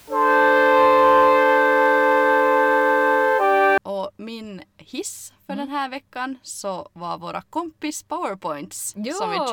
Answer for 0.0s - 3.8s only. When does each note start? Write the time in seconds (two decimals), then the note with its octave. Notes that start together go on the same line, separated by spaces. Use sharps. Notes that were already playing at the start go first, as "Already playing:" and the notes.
0.10 D4 A4 C5
3.38 D4 G4 D5 G5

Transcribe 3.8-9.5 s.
Och min hiss för Mm. den här veckan så var våra kompis powerpoints som vi Ja.